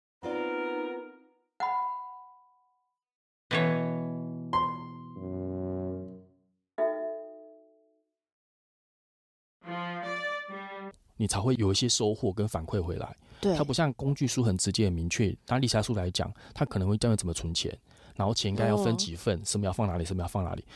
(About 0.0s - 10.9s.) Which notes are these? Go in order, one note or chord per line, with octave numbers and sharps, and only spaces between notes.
B3 C4 D#4 F4 A#4 D5
F#5 B5
B2 E3 C#5
C6
F#2
D#4 F#4 A4 E5 G5
F3
D5
G3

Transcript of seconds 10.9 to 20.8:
嗯你才会有一些收获跟反馈回来。对，它不像工具书很直接很明确。拿理财书来讲，它可能会教你怎么存钱，然后钱应该要分几份，什么要放哪里，什么要放哪里。